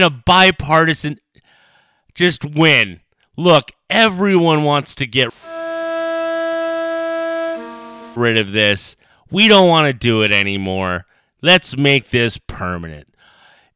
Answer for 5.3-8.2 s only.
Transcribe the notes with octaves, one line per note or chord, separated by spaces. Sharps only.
E4
A#3